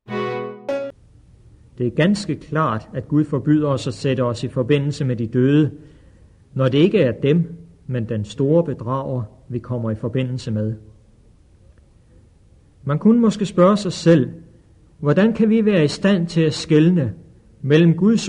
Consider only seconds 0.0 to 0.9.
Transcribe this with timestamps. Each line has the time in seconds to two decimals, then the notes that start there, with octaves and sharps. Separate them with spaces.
0.08 B2 G#3 B3 F#4 B4
0.69 C#4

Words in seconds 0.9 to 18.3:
Det er ganske klart, at Gud forbyder os at sætte os i forbindelse med de døde, når det ikke er dem, men den store bedrager, vi kommer i forbindelse med. Man kunne måske spørge sig selv, hvordan kan vi være i stand til at skelne mellem Guds